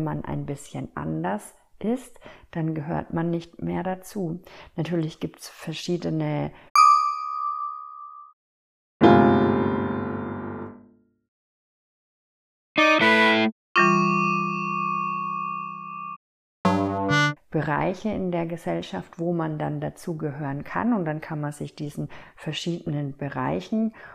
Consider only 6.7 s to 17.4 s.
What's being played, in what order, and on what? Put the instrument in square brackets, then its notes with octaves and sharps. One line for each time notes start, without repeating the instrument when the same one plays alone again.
[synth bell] D6 D#6
[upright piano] G1 D2 G#2 C3 F4 G#5
[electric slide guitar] D#4 [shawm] D5
[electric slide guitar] A3 E4 A4 [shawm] B4
[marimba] E3 G3 F4 [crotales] C#6 D6 D#7
[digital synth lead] G2 [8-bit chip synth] F#3
[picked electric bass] D3 [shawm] D4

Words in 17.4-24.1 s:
Bereiche in der Gesellschaft, wo man dann dazugehören kann und dann kann man sich diesen verschiedenen Bereichen